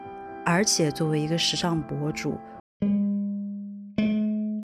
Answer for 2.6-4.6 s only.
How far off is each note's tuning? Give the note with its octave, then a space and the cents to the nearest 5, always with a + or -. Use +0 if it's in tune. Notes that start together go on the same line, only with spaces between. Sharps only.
G#3 -45
G#3 +45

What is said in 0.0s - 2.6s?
而且作为一个时尚博主，